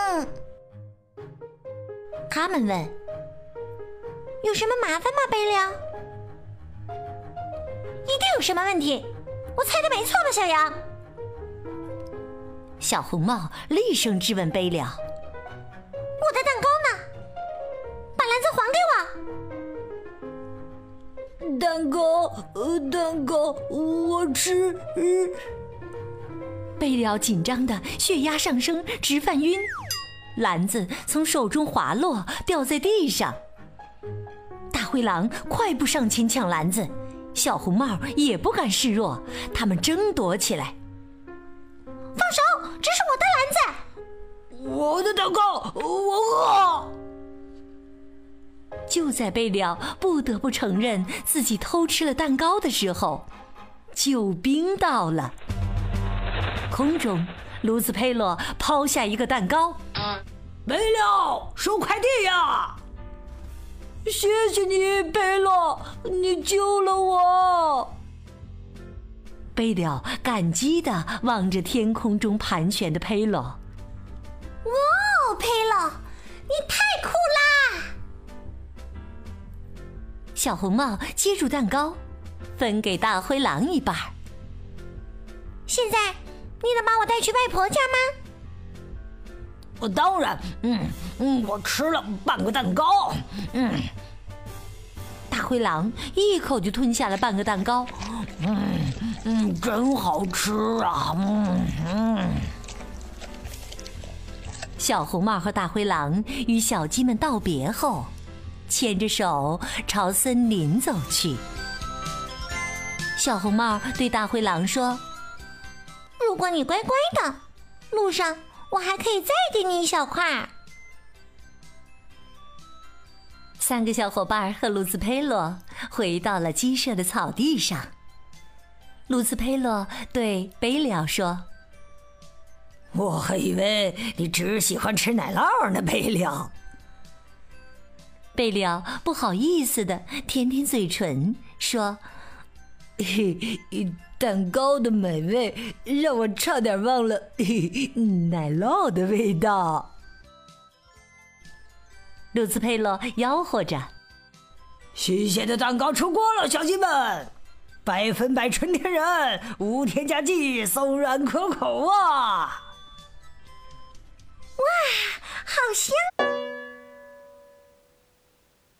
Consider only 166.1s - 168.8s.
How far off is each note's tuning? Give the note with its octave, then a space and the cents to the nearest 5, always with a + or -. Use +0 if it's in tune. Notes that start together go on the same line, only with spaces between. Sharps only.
B3 +0 C#5 +45